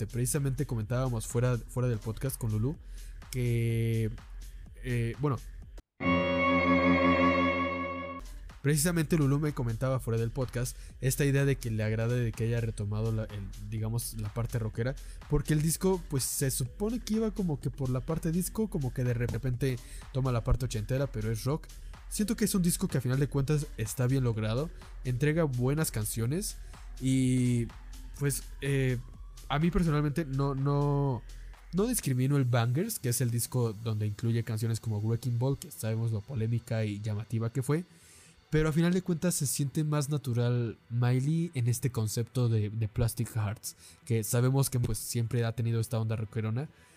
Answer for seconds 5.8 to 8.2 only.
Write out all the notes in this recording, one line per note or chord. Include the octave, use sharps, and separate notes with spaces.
F2 C#5